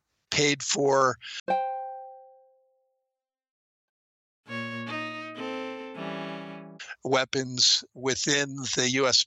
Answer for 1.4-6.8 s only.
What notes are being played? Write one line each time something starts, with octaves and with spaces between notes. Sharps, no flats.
C5 G5
A#2 C#5
D#4
C4 A4
E3 G3 C#4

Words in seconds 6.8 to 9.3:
weapons within the U.S.